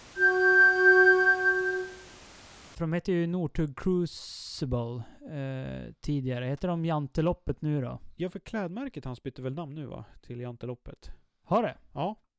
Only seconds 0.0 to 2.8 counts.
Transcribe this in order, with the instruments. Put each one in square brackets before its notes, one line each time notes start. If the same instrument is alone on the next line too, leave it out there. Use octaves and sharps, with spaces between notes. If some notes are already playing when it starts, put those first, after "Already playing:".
[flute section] F#4 G6